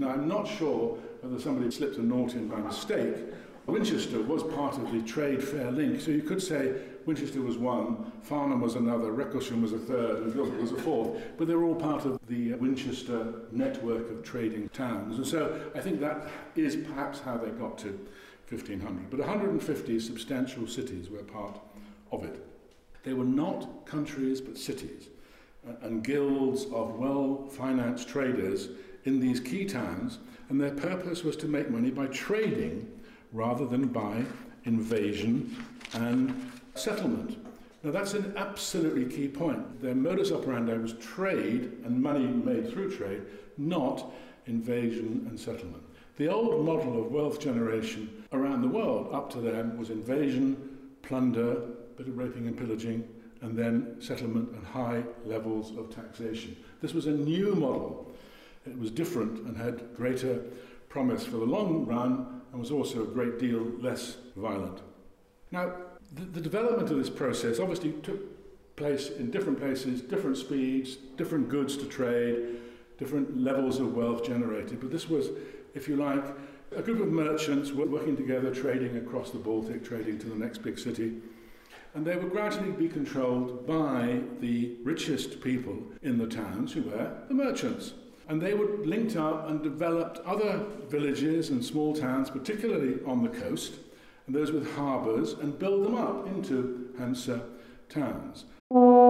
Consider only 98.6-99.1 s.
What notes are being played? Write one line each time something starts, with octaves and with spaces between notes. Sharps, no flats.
B3